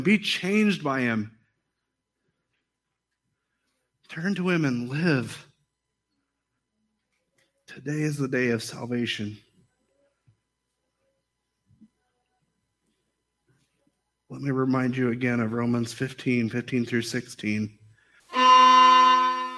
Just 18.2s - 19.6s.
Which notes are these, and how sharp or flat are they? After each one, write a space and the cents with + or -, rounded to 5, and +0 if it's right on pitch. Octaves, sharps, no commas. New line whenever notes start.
C4 -45 F4 +0